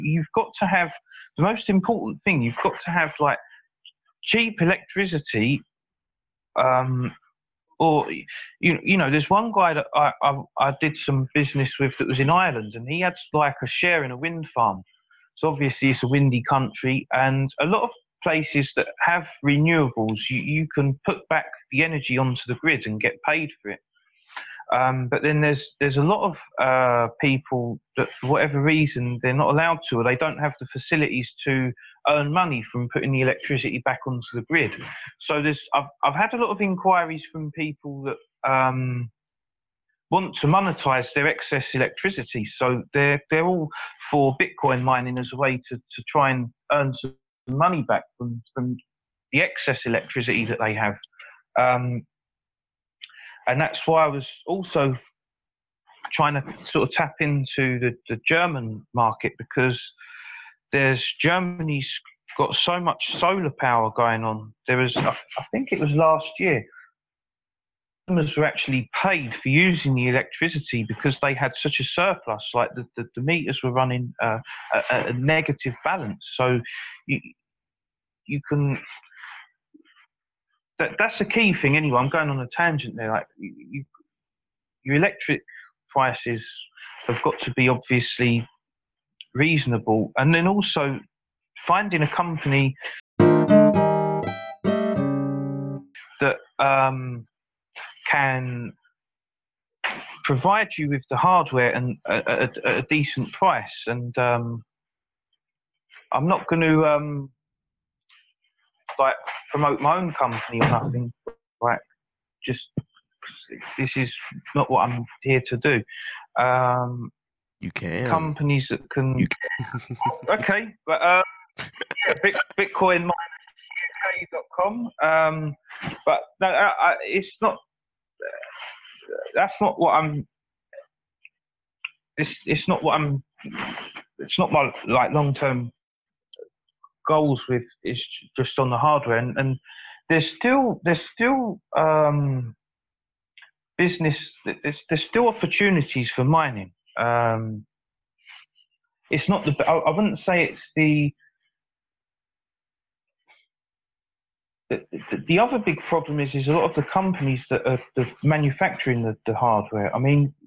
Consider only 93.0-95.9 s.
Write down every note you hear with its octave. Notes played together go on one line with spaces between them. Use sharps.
D#3 A3 D4 F4 C5 E5
D3 G#3 D4
D#3 G3 G#5
E5 G5
G3 A3 D#5 E5
C#3 G3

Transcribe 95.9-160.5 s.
that um, can provide you with the hardware and at a, a, decent price. And um, I'm not going to um, like promote my own company or nothing. Like, just this is not what I'm here to do. Um, you can companies that can. You can. okay, but uh, yeah, Bitcoin com. Um, but no, I, I, it's not. That's not what I'm. It's it's not what I'm. It's not my like long term goals with. It's just on the hardware, and, and there's still there's still um, business. There's there's still opportunities for mining. Um, it's not the. I, I wouldn't say it's the the, the, other big problem is is a lot of the companies that are manufacturing the, the hardware. I mean,